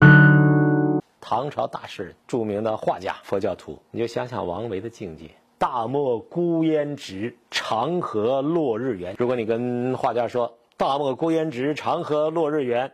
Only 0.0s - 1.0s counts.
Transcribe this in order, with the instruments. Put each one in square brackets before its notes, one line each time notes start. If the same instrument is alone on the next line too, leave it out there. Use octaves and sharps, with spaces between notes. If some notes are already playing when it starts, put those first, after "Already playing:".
[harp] D3 F#3 D#4 F#6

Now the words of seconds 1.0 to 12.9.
唐朝大诗人，著名的画家，佛教徒。你就想想王维的境界：大漠孤烟直，长河落日圆。如果你跟画家说。大漠孤烟直，长河落日圆。